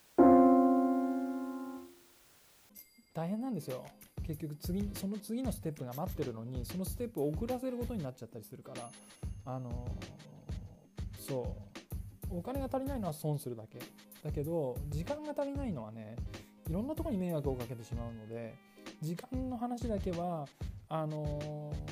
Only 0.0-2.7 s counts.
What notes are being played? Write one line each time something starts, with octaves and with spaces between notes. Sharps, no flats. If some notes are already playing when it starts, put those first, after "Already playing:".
C4 C#4 F4